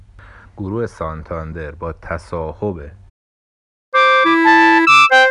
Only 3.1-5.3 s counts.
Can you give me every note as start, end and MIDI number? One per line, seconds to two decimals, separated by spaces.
3.94 4.20 72
3.94 4.33 86
4.25 4.82 64
4.44 4.78 81
4.87 5.06 86
4.87 5.04 88
5.11 5.29 72
5.11 5.23 79